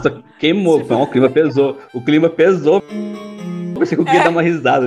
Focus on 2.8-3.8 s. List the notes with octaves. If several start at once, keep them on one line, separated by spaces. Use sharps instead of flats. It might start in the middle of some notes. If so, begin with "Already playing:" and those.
Already playing: D3
G#3 F4
G#3 F#4
F3 G#4